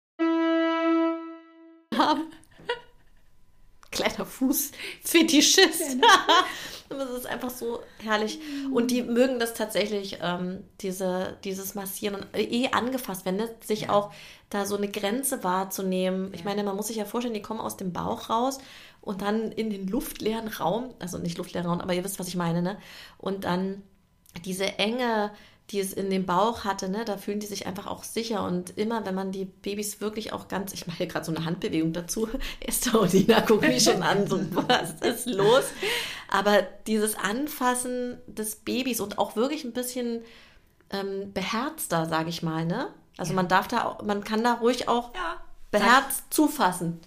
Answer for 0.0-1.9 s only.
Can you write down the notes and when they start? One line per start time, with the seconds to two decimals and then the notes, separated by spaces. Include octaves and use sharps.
0.20 E4